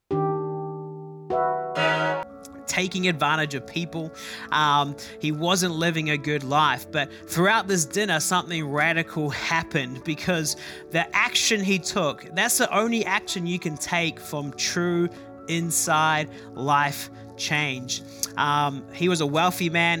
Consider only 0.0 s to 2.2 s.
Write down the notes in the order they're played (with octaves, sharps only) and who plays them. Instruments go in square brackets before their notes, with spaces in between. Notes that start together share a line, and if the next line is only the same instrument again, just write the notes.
[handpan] D#3 D4 G4
F#4 B4 E5
[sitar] G#2 D#3 C#4